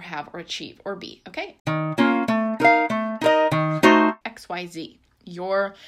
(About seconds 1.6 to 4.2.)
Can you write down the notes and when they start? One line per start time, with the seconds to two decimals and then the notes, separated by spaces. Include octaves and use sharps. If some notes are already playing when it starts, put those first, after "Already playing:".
1.67 D#3
1.98 A#3 C#4 F4
2.28 A3
2.60 D#4 A#4 F5
2.90 A3
3.21 D#4 A#4 D#5
3.51 D#3
3.83 A3 D#4 F#4 C5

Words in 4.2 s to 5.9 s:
XYZ. You're